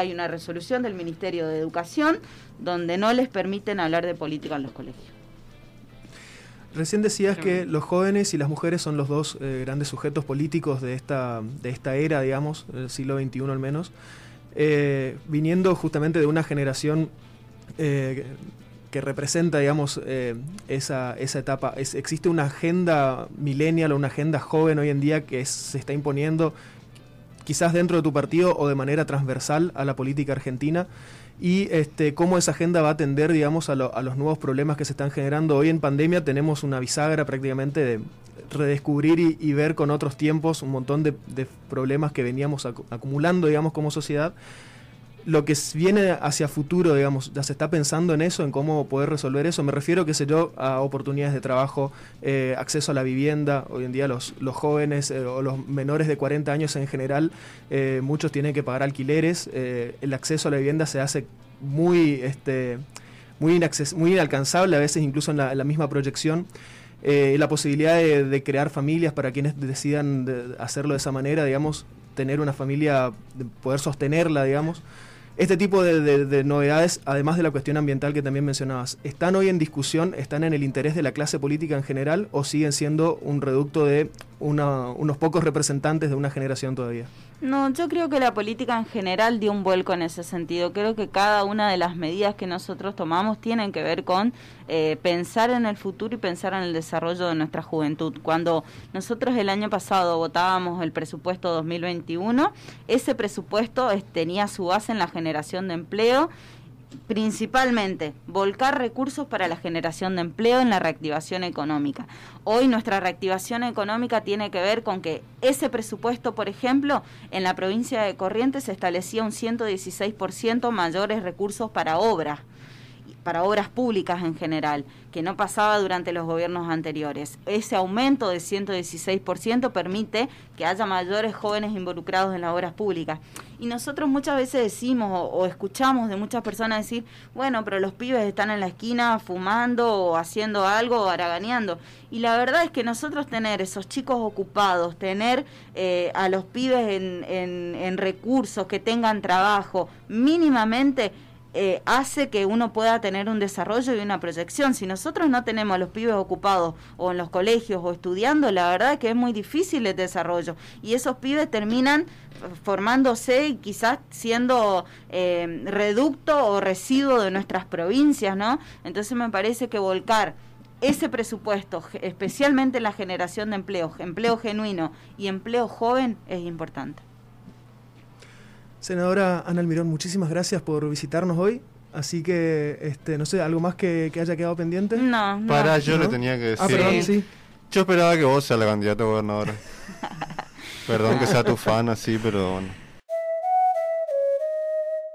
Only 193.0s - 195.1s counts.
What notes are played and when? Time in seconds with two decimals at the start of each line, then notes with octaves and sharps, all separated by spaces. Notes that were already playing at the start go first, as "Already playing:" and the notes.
193.10 E5
193.42 F#5
193.75 E5
194.07 D#5
194.11 C#5
194.39 D#5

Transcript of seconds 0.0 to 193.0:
Hay una resolución del Ministerio de Educación donde no les permiten hablar de política en los colegios. Recién decías que los jóvenes y las mujeres son los dos eh, grandes sujetos políticos de esta, de esta era, digamos, del siglo XXI al menos, eh, viniendo justamente de una generación eh, que representa, digamos, eh, esa, esa etapa. Existe una agenda millennial o una agenda joven hoy en día que se está imponiendo quizás dentro de tu partido o de manera transversal a la política argentina y este, cómo esa agenda va a atender, digamos, a, los nuevos problemas que se están generando. Hoy en pandemia tenemos una bisagra prácticamente de redescubrir y, ver con otros tiempos un montón de, de problemas que veníamos acumulando, digamos, como sociedad lo que viene hacia futuro, digamos, ya se está pensando en eso, en cómo poder resolver eso. Me refiero, qué sé yo, a oportunidades de trabajo, eh, acceso a la vivienda. Hoy en día los, los jóvenes eh, o los menores de 40 años en general, eh, muchos tienen que pagar alquileres. el acceso a la vivienda se hace muy, este, muy, muy inalcanzable, a veces incluso en la, misma proyección. la posibilidad de, crear familias para quienes decidan hacerlo de esa manera, digamos, tener una familia, poder sostenerla, digamos. Este tipo de, novedades, además de la cuestión ambiental que también mencionabas, ¿están hoy en discusión, están en el interés de la clase política en general o siguen siendo un reducto de unos pocos representantes de una generación todavía? No, yo creo que la política en general dio un vuelco en ese sentido. Creo que cada una de las medidas que nosotros tomamos tienen que ver con eh, pensar en el futuro y pensar en el desarrollo de nuestra juventud. Cuando nosotros el año pasado votábamos el presupuesto 2021, ese presupuesto tenía su base en la generación de empleo principalmente volcar recursos para la generación de empleo en la reactivación económica. Hoy nuestra reactivación económica tiene que ver con que ese presupuesto, por ejemplo, en la provincia de Corrientes se establecía un 116% mayores recursos para obras para obras públicas en general, que no pasaba durante los gobiernos anteriores. Ese aumento de 116% permite que haya mayores jóvenes involucrados en las obras públicas. Y nosotros muchas veces decimos o, escuchamos de muchas personas decir, bueno, pero los pibes están en la esquina fumando o haciendo algo o haraganeando. Y la verdad es que nosotros tener esos chicos ocupados, tener eh, a los pibes en recursos, que tengan trabajo, mínimamente eh, hace que uno pueda tener un desarrollo y una proyección. Si nosotros no tenemos a los pibes ocupados o en los colegios o estudiando, la verdad es que es muy difícil el desarrollo. Y esos pibes terminan formándose y quizás siendo eh, reducto o residuo de nuestras provincias, ¿no? Entonces me parece que volcar ese presupuesto, especialmente en la generación de empleo, empleo genuino y empleo joven, es importante. Senadora Ana Almirón, muchísimas gracias por visitarnos hoy. Así que, este, no sé, ¿algo más que, haya quedado pendiente? No, no. Para, yo le tenía que ah, decir. Ah, perdón, sí. Yo esperaba que vos seas la candidata a gobernadora. perdón que sea tu fan así, pero bueno.